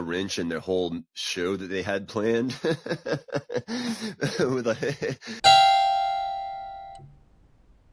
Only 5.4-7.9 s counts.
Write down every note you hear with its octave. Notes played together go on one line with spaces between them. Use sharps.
E5 F5 G5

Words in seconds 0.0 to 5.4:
a wrench in their whole show that they had planned. With like,